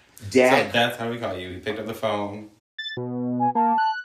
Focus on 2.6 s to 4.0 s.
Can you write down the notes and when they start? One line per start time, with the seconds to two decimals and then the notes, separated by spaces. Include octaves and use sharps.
2.78 A6
2.97 B2
3.40 G#5
3.55 A#3 A5
3.78 F#6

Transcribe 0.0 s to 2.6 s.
Dad So that's how we call you. He picked up the phone.